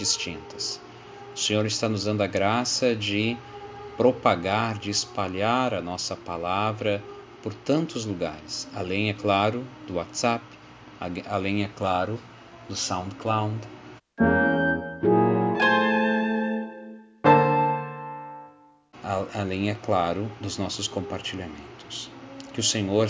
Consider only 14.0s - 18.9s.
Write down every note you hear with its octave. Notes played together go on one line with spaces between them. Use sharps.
E2 G#3 A#3 C#4 G6
A#2 F#3 E4 F4 G#4
A3 C5 G#5 A5
D3 A#3 C5 A5